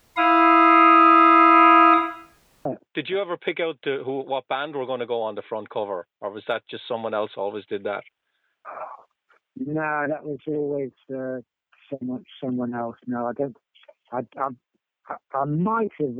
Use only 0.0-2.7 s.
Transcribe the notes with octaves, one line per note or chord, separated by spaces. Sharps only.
E4 F5 D#6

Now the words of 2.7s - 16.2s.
Ever, did you ever pick out the, who what band were going to go on the front cover, or was that just someone else always did that? No, that was always uh, someone someone else. No, I don't. I I, I might have